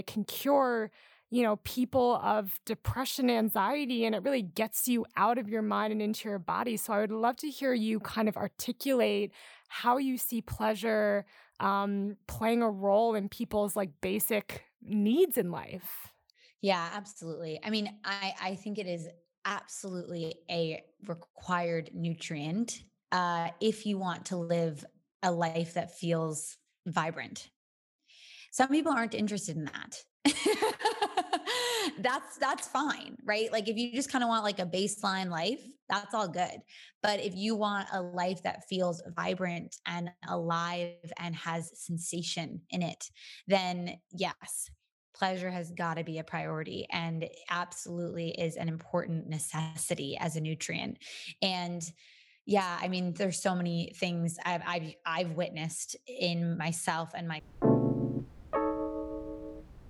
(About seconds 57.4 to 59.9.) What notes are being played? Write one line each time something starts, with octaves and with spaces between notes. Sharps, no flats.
B2 D3 A3 C4 C#4 F4
D#4 A4 C#5 D#5